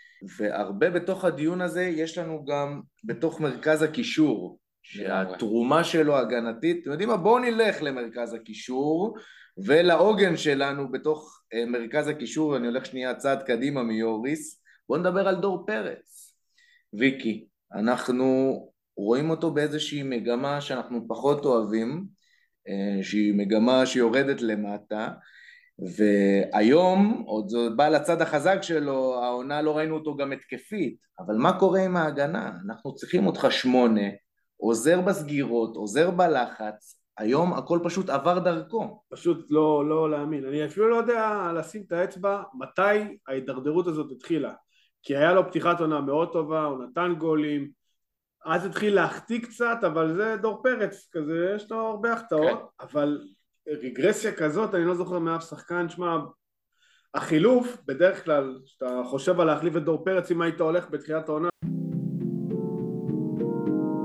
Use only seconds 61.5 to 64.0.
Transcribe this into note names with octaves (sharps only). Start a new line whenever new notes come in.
E3 G3 C4
C#3 F3 G#3
A3 C4 F4
F#3 A#3 D4 F#4 A4
C3 F3 A#3 D4 F#4
D3 G3 A#3 D#4 G#4
G#3 C#4 F4 A#4
G3 C4 D#4 G#4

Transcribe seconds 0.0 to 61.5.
והרבה בתוך הדיון הזה יש לנו גם בתוך מרכז הקישור, שהתרומה שלו הגנתית, אתם יודעים מה? בואו נלך למרכז הקישור ולעוגן שלנו בתוך אה, מרכז הקישור, אני הולך שנייה צעד קדימה מיוריס, בואו נדבר על דור פרץ. ויקי, אנחנו רואים אותו באיזושהי מגמה שאנחנו פחות אוהבים, אה, שהיא מגמה שיורדת למטה, והיום, עוד זה בא לצד החזק שלו, העונה לא ראינו אותו גם התקפית, אבל מה קורה עם ההגנה? אנחנו צריכים אותך שמונה, עוזר בסגירות, עוזר בלחץ, היום הכל פשוט עבר דרכו. פשוט לא, לא להאמין. אני אפילו לא יודע לשים את האצבע מתי ההידרדרות הזאת התחילה. כי היה לו פתיחת עונה מאוד טובה, הוא נתן גולים, אז התחיל להחטיא קצת, אבל זה דור פרץ כזה, יש לו הרבה החטאות, כן. אבל רגרסיה כזאת, אני לא זוכר מאף שחקן, שמע, החילוף, בדרך כלל, כשאתה חושב על להחליף את דור פרץ, אם היית הולך בתחילת העונה,